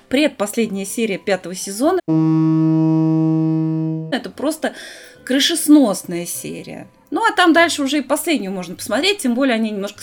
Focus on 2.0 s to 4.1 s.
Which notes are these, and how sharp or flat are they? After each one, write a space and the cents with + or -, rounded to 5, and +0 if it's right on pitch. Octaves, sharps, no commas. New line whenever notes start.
D#3 +40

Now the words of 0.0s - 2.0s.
предпоследняя серия пятого сезона.